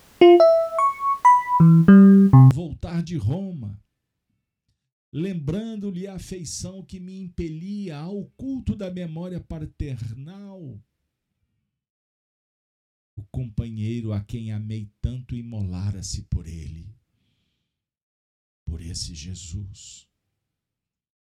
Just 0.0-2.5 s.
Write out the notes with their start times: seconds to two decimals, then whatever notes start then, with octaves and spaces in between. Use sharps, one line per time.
0.21 F4
0.40 E5
0.78 C#6
1.25 B5
1.60 E3
1.88 G3
2.33 C3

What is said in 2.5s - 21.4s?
voltar de Roma, lembrando-lhe a afeição que me impelia ao culto da memória paternal, o companheiro a quem amei tanto imolara-se por ele, por esse Jesus.